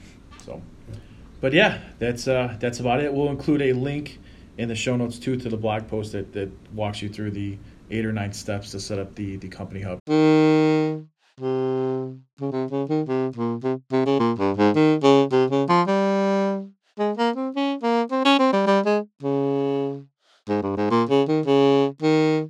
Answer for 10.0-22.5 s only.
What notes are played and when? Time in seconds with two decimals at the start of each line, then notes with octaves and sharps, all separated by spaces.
10.10 D#3
11.40 C3
12.41 C#3
12.52 C3
12.71 C#3
12.89 D#3
13.08 C3
13.36 A#2
13.64 C3
13.92 C3
14.06 C#3
14.20 A#2
14.39 G2
14.57 G#2
14.75 D#3
15.03 C#3
15.32 C3
15.50 C#3
15.69 F3
15.88 G3
16.99 G#3
17.17 A#3
17.36 C4
17.55 C#4
17.83 A#3
18.11 C4
18.25 C#4
18.39 C4
18.53 G3
18.67 G3
18.86 G#3
19.23 C#3
20.49 G#2
20.62 G2
20.77 G#2
20.91 A#2
21.09 C#3
21.28 D#3
21.46 C#3
22.02 D#3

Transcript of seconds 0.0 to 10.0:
So, but yeah, that's uh, that's about it. We'll include a link in the show notes too to the blog post that, that walks you through the eight or nine steps to set up the the company hub.